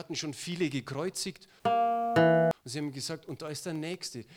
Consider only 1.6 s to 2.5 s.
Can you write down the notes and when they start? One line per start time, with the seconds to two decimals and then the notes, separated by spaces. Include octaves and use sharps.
1.65 A#3
2.16 E3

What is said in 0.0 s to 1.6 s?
hatten schon viele gekreuzigt